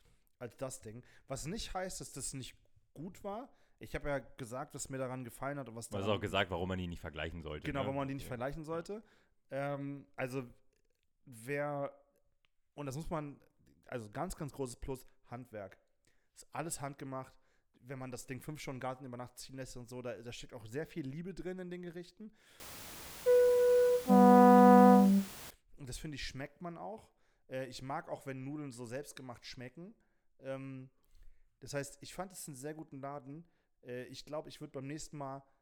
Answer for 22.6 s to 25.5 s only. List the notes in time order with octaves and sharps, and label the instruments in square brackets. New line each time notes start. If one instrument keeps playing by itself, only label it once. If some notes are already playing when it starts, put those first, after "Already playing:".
[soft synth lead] B4
[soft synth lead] G3 [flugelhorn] B3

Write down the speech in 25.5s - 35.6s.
Und das finde ich, schmeckt man auch. Äh, ich mag auch, wenn Nudeln so selbstgemacht schmecken. Ähm, das heißt, ich fand es einen sehr guten Laden. Äh, ich glaube, ich würde beim nächsten Mal,